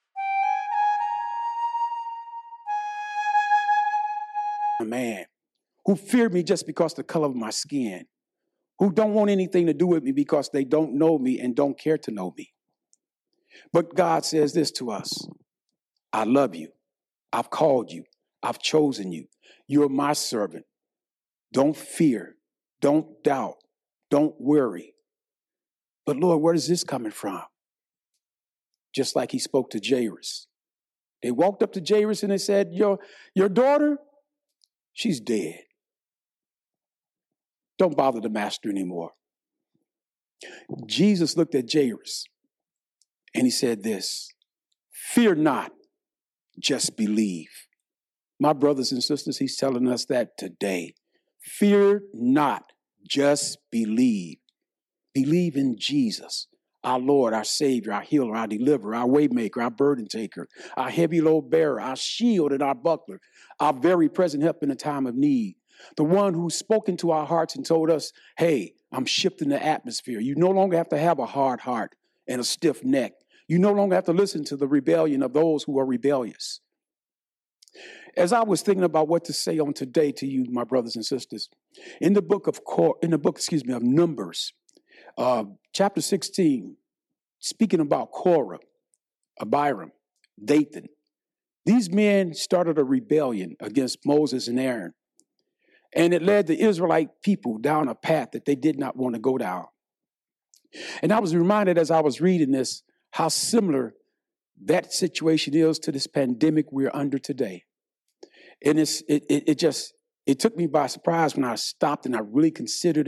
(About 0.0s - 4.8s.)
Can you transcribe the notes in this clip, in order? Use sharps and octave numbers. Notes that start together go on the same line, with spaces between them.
G5
G#5
A#5
G#5
A#5
G#5
G#5
G#5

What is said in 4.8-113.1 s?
a man? Who fear me just because the color of my skin? Who don't want anything to do with me because they don't know me and don't care to know me? But God says this to us I love you. I've called you. I've chosen you. You're my servant. Don't fear. Don't doubt. Don't worry. But Lord, where is this coming from? Just like he spoke to Jairus. They walked up to Jairus and they said, Your, your daughter, she's dead. Don't bother the master anymore. Jesus looked at Jairus and he said this Fear not, just believe. My brothers and sisters, he's telling us that today. Fear not, just believe. Believe in Jesus, our Lord, our Savior, our healer, our deliverer, our waymaker, our burden taker, our heavy load bearer, our shield and our buckler, our very present help in a time of need. The one who's spoken to our hearts and told us, hey, I'm shifting the atmosphere. You no longer have to have a hard heart and a stiff neck. You no longer have to listen to the rebellion of those who are rebellious. As I was thinking about what to say on today to you, my brothers and sisters, in the book of in the book, excuse me, of Numbers, uh, chapter 16, speaking about Korah, Abiram, Dathan. These men started a rebellion against Moses and Aaron. And it led the Israelite people down a path that they did not want to go down. And I was reminded as I was reading this how similar that situation is to this pandemic we're under today. And it's, it, it, it just, it took me by surprise when I stopped and I really considered